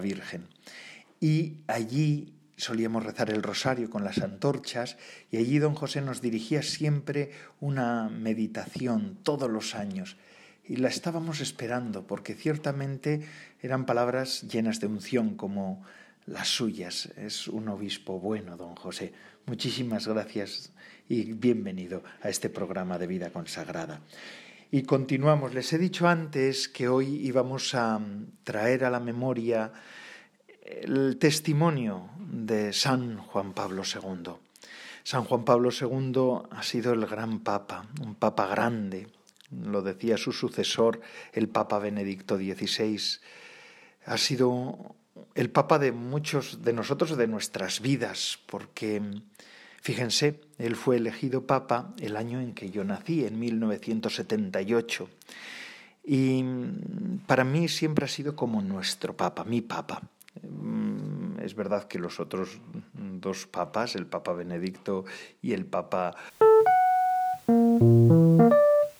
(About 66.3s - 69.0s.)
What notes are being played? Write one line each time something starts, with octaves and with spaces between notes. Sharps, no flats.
A4
F#5
A#3
A#2
E3
A#3
D5